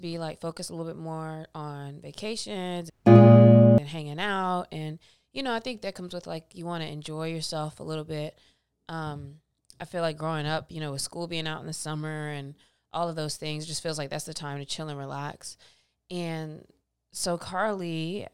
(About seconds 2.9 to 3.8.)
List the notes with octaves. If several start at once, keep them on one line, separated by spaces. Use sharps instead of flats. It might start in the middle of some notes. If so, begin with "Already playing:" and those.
A#2 G#3 F4
G#4